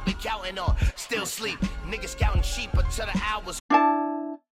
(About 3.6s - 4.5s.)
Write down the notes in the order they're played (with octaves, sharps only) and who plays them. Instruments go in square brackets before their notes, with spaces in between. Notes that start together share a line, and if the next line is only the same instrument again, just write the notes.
[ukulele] D4 E4 A5